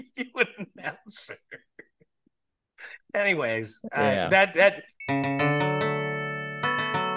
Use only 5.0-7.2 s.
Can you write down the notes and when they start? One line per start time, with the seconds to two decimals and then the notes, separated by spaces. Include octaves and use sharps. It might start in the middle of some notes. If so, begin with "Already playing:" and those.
Already playing: C#7 E7
5.09 C#3
5.23 C#3
5.39 D3 E6 A6 C#7
5.60 F#3
5.81 A3
6.63 B3 C#6 E6 A6
6.78 A3
6.94 F#3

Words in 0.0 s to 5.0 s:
you an announcer anyways uh, that that